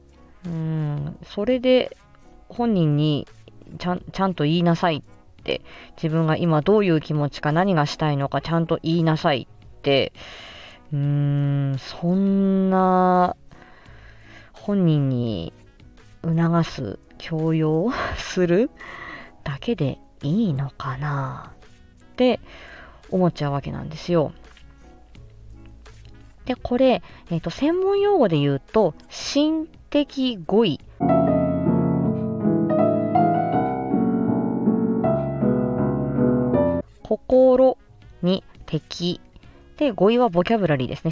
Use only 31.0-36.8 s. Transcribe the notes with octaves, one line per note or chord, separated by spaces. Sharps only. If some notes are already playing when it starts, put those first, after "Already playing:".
Already playing: F2 C#3 F3 A#3 C#4 F5 F#5
E5
F2 D#5
C#3 F3 A#3 C#4
A2
E3 G#3
D#5
A2 E5
E3 G#3 F5
F#5
C2 F#5
A#2 F#3 A3 C#4
C2
A#2 F#3 A3 C#4
C#2 E5
B2 G#3 B3
C#2
B2 G#3 B3
F2 D5